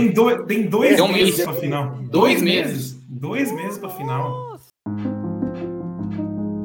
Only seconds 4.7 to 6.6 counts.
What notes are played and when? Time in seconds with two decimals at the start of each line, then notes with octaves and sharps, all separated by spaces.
4.86 G#2
5.05 C4
5.24 F3
5.42 C4
5.61 F4
5.80 F3
5.99 G#2
6.18 D#4
6.37 G#3